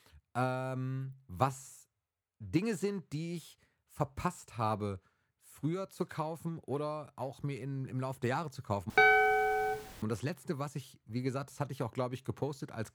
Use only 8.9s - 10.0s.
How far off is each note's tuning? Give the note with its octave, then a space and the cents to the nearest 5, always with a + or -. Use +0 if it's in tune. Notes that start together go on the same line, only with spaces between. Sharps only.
G#4 +45 F#5 +40